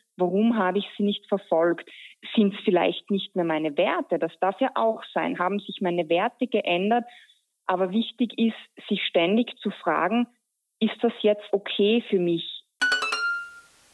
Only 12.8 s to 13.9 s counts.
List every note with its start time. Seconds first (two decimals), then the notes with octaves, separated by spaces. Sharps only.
12.82 F#6
12.92 F#6
13.02 E6
13.12 F6